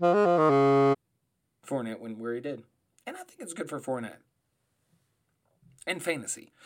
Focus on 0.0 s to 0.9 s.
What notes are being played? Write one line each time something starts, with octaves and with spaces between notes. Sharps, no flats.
F3
G#3
F3
D#3
C#3